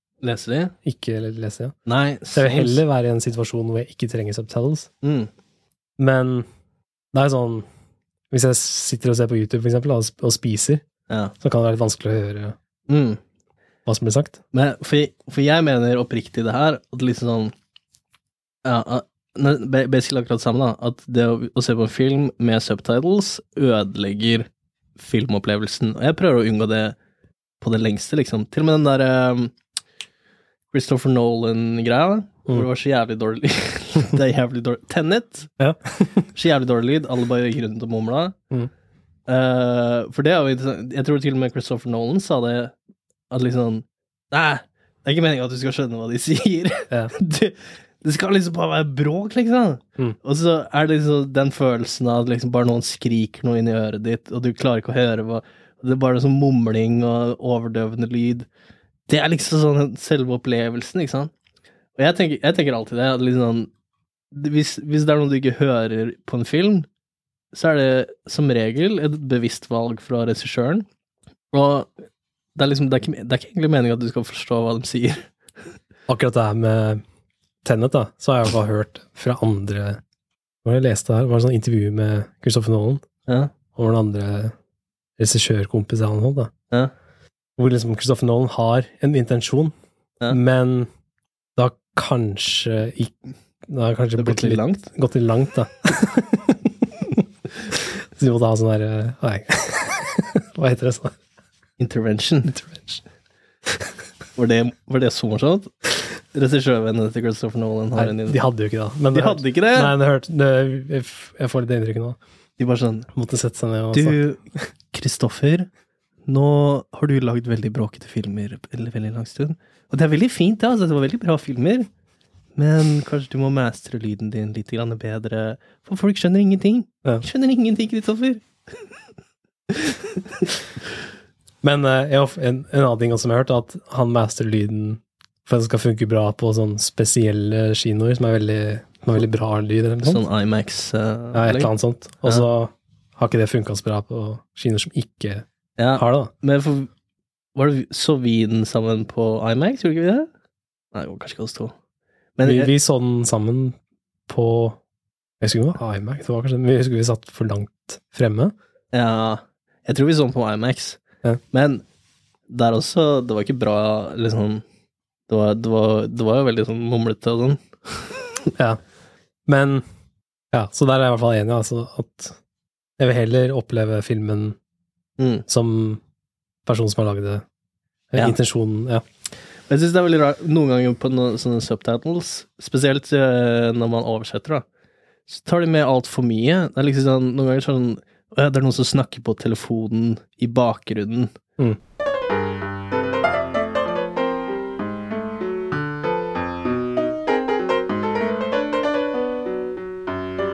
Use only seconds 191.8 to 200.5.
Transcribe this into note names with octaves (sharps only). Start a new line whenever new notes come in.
D5
C#5
C5
B4
G2 G#4 A#4
G2
C3 A4 B4
B4
A#4 C5
F2 F5
D5 E5
A3 D5 E5
C5 D5
F3 D5
B4 C#5
C4 A#4 C5
G3
G#2
A3
F#3
D3
F3 A4 B4
F2
B2
D#4
C4 G#4 A#4
G#4 A#4
F#3
A#4 C5
G#2
A4
A#4
A3
B4
C5
D4 B4 C#5
A#4 C5
D4 D5
B4 C#5
B3
F#3
F#3
F#2
G3 D5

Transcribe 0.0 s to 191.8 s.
lese det. ikke lese. Ja. Nei. Så jeg vil heller være i en situasjon hvor jeg ikke trenger subtitles. mm. Men det er sånn Hvis jeg sitter og ser på YouTube for eksempel, og, spiser, Ja. så kan det være litt vanskelig å høre Mm. hva som blir sagt. Men for, for jeg mener oppriktig det her, at liksom sånn Ja, basically akkurat samme, da. At det å, å se på en film med subtitles ødelegger filmopplevelsen. Og jeg prøver å unngå det på det lengste, liksom. Til og med den der um, Christopher Nolan-greia, hvor det var så jævlig dårlig Det er jævlig dårlig Tenet! Ja. så jævlig dårlig lyd. Alle bare gikk rundt og mumla. Mm. Uh, for det er jo interessant. Jeg tror til og med Christopher Nolan sa det, at liksom Nei, det er ikke meninga at du skal skjønne hva de sier. Ja. det, det skal liksom bare være bråk, liksom. Mm. Og så er det liksom den følelsen av at liksom bare noen skriker noe inn i øret ditt, og du klarer ikke å høre hva Det er bare sånn mumling og overdøvende lyd. Det er liksom sånn selve opplevelsen, ikke sant. Og jeg tenker, jeg tenker alltid det. At liksom, hvis, hvis det er noe du ikke hører på en film, så er det som regel et bevisst valg fra regissøren. Og det er liksom, det er ikke, det er ikke egentlig meninga at du skal forstå hva de sier. Akkurat det her med Tenet, da, så har jeg bare hørt fra andre Hva var det jeg leste her? Det var et sånt intervju med Christopher Nolan Ja. og den andre regissørkompisen han holdt, da. Ja. Hvor liksom Christopher Nolan har en intensjon, Ja. men da kanskje ikke Det har kanskje Det blitt litt langt. gått litt langt, da. så vi måtte ha sånn derre Nei, hva heter det? sånn? Intervention. Var det, var det så morsomt? Regissørvennene til Christopher Nolan har en Nei, de hadde jo ikke det. Men De det- hadde ikke det? Nei, det hørte, det, jeg får litt inntrykk nå. De bare sånn Måtte sette seg ned og. Du, Kristoffer, nå har du lagd veldig bråkete filmer en veldig lang stund. Og det er veldig fint, det. Altså. Det var veldig bra filmer. Men kanskje du må mestre lyden din litt bedre, for folk skjønner ingenting. Ja. Skjønner ingenting, Kristoffer. Men uh, en, en annen ting som jeg har hørt, er at han mestrer lyden for at det skal funke bra på sånn spesielle kinoer som er veldig, er veldig bra lyd. Eller noe sånt. Sånn IMAX uh, Ja, et eller annet sånt. Og så har ikke det funka så bra på kinoer som ikke Ja, har det, da. men for, var det, så vi den sammen på IMAX, gjorde ikke vi det? Nei, det var kanskje ikke oss to. Men Vi, vi så den sammen på Jeg husker ikke om det var iMac, det var kanskje, men jeg husker vi satt for langt fremme. Ja, jeg tror vi så den på IMAX. Ja. Men der også, det var ikke bra, liksom Det var, det var, det var jo veldig sånn mumlete og sånn. Ja. Men Ja, så der er jeg i hvert fall enig, altså, at jeg vil heller oppleve filmen Mm. som person som har lagd det. Ja. Intensjonen, ja. Jeg syns det er veldig rart noen ganger på noen sånne subtitles, spesielt eh, når man oversetter, da, så tar de med altfor mye. Det er liksom sånn, noen ganger sånn Det er noen som snakker på telefonen i bakgrunnen, Mm.